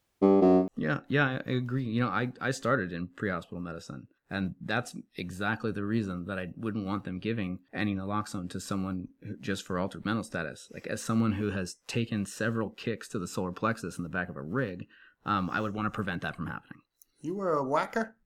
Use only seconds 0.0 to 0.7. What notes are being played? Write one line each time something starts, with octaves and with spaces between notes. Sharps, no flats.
G2
F#2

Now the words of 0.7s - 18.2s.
Yeah, yeah, I agree. You know, I, I started in pre-hospital medicine. And that's exactly the reason that I wouldn't want them giving any naloxone to someone just for altered mental status. Like as someone who has taken several kicks to the solar plexus in the back of a rig, um, I would want to prevent that from happening. You were a whacker?